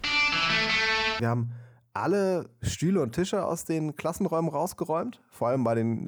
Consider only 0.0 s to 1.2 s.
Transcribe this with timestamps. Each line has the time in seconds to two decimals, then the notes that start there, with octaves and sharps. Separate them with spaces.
0.04 D4
0.33 E3
0.50 A3
0.70 A3